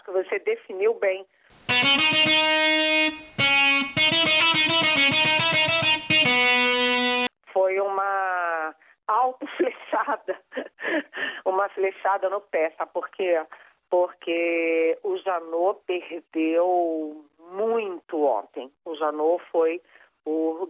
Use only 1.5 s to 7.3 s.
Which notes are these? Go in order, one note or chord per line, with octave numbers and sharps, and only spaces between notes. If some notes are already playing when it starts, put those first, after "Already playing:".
B3
C#4
D#4
D#4
D#4
C#4
D#4
E4
D#4
E4
D#4
E4
D#4
C#4
D#4
D#4
E4
D#4
E4
D#4
D#4
B3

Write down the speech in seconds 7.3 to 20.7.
Foi uma auto-flechada, uma flechada no pé, sabe por quê? Porque o Janot perdeu muito ontem. O Janot foi o